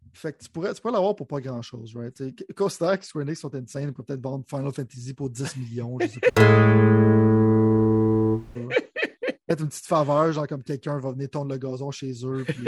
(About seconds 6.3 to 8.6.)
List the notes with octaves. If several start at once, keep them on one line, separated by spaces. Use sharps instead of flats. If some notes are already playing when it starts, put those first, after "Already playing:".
A2 G#3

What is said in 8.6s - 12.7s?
Peut-être une petite faveur, genre comme quelqu'un va venir tondre le gazon chez eux, puis